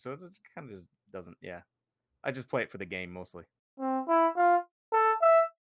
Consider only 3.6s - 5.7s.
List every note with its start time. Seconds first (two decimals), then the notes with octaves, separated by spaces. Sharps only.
3.80 C4
4.08 E4
4.36 F4
4.92 A4
5.22 E5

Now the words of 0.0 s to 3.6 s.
So it's kind of just doesn't. Yeah, I just play it for the game mostly.